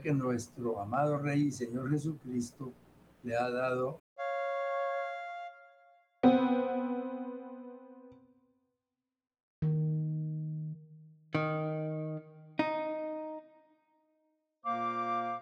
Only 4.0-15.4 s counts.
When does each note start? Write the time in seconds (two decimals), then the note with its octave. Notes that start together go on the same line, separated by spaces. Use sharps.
4.19 C#5 F5
6.23 B3 C4
9.62 D#3
11.35 D#3
12.59 D#4
14.64 A#2 A#3 C5 F5 D6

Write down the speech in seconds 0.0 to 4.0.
que nuestro amado Rey y Señor Jesucristo le ha dado